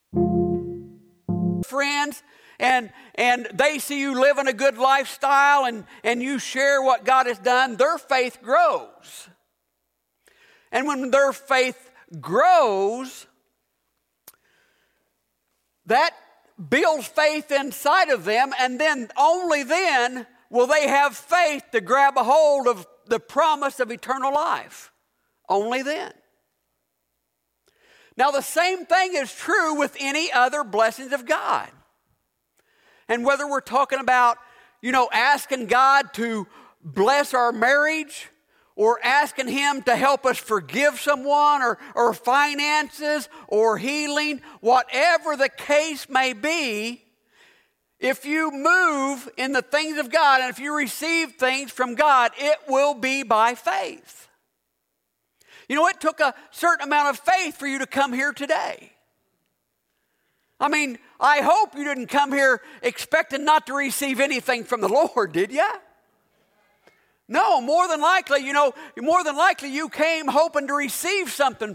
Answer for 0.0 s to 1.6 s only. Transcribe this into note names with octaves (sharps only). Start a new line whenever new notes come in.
F2 C#3 F3 G#3 F4
G#2 F3 G#3 F4